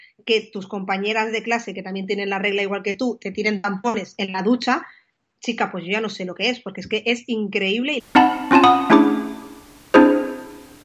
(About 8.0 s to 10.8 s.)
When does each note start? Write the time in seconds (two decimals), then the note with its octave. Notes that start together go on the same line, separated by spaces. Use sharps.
8.15 C4 D#4 F#5 A5 B5
8.51 C4 C#4 F4 G#5 A5
8.64 F#5 B5 D#6
8.90 A3 C#4 D4 E4 G#4 D6
9.94 C4 D4 E4 G#4 C5